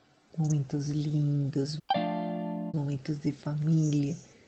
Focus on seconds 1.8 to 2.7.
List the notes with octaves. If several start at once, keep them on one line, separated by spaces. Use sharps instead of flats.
G5
F3 A3 D4 F4 D5 F5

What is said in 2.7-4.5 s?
momentos de familia.